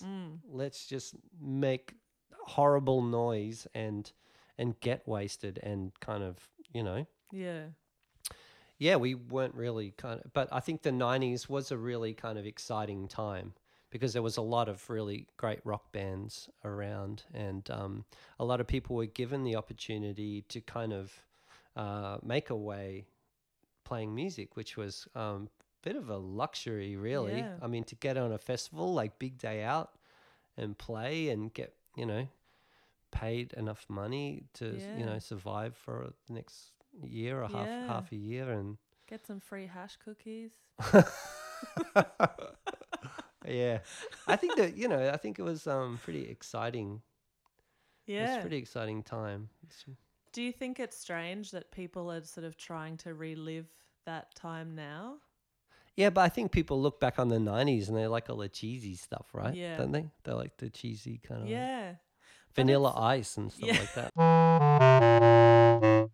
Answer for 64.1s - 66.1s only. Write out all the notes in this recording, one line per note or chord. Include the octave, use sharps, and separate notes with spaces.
E3
D3
C3
A#2
A#2
A2